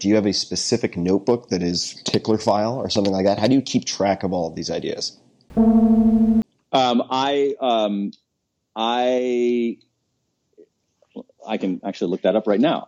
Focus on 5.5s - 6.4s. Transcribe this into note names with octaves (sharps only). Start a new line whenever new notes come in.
A3 A#3